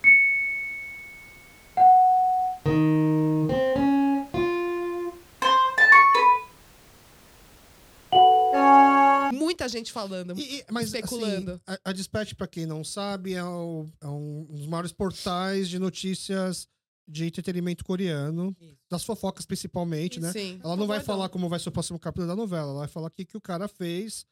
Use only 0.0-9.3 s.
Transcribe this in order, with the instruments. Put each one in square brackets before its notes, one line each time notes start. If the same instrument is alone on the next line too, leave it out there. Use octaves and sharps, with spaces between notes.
[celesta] C#7
F#5
[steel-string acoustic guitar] D#3
C4
C#4
F4
[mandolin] C5
A5
C#6
B4
[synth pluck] F#4 A4 B4 [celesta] F#5 F#7
[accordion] C#4 C#5 [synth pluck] D5 G#5 A5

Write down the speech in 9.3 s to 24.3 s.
Muita gente falando. E- e- mas, Especulando. assim, a, a Dispatch, pra quem não sabe, é, o- é um dos maiores portais de notícias de entretenimento coreano, Isso. das fofocas principalmente, né? Sim. Ela não vai falar como vai ser o próximo capítulo da novela, ela vai falar o que, que o cara fez